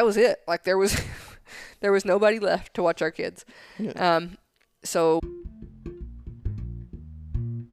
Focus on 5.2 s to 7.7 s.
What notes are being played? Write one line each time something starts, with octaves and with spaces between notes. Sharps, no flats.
F4
A3
F1
F4
A#1
A#2
G#2
A#1
D#2
A#2